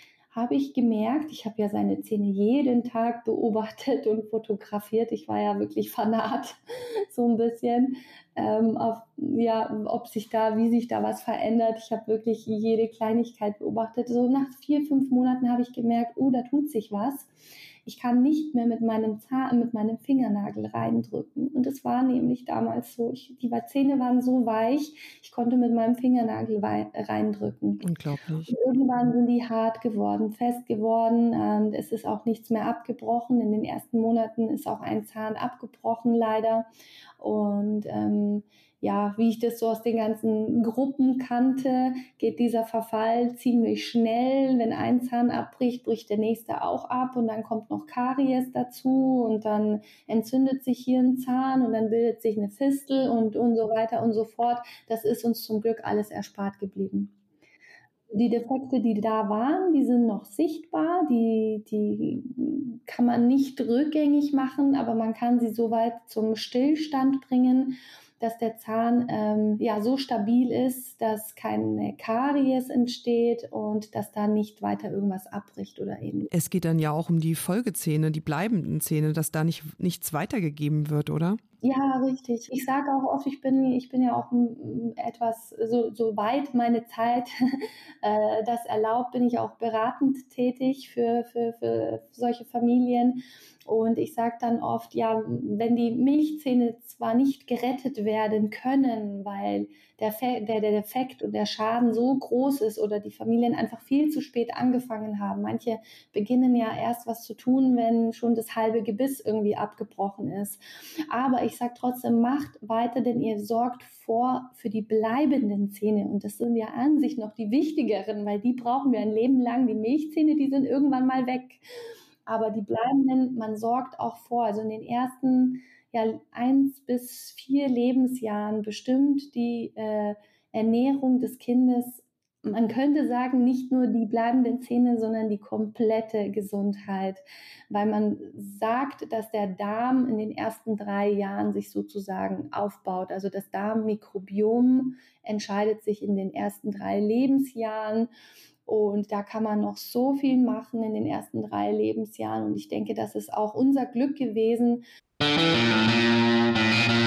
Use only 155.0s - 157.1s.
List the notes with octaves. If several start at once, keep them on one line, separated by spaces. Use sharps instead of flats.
D3
E3
A#2
A2
A#2
A2
A#2
A#2